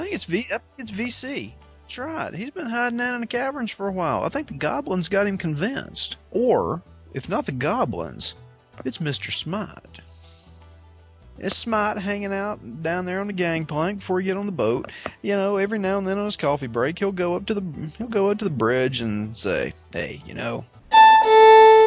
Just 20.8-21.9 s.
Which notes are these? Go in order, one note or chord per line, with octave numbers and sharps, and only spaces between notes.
A5
A4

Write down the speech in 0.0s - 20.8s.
I think it's V. I think it's VC. That's right. He's been hiding out in the caverns for a while. I think the goblins got him convinced. Or, if not the goblins, it's Mister Smite. It's Smite hanging out down there on the gangplank before you get on the boat. You know, every now and then on his coffee break, he'll go up to the he'll go up to the bridge and say, "Hey, you know,